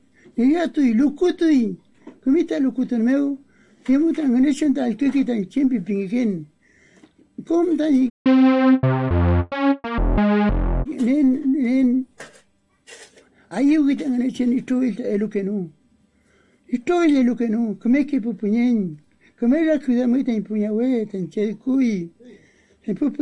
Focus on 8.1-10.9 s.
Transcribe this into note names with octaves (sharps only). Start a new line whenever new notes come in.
C4
C3
F2
C#4
A#3
E1
G#3
F1